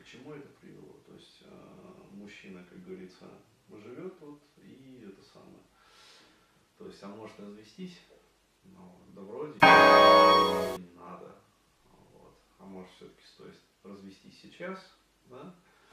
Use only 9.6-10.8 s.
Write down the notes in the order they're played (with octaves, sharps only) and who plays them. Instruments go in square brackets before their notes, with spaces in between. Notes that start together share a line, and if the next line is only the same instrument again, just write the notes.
[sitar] F#2 G#3 B4 [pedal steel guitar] D#4 G5 [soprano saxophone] C#6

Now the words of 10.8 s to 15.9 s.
не надо. Вот. А может все-таки стоит развестись сейчас, да?